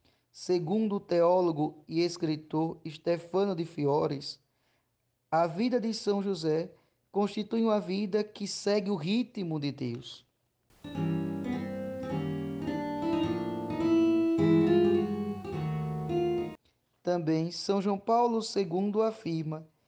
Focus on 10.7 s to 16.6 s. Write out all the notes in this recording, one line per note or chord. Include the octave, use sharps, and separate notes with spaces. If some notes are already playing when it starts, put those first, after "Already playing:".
D4
G2 E3 G3 A#3 C#4
B3
C4
C4
F#2 D#3 G3 A#3 C#4
D#4
D4
E4
D#4
A2 F3 A#3 D4
D#4
E4
G2 E3 G#3 E4
F#4
F4
G4
F#4
G4
D#2 D#3 F#3 A3 F#4
F4
D#4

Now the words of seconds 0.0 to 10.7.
Segundo o teólogo e escritor Stefano de Fiores, a vida de São José constitui uma vida que segue o ritmo de Deus.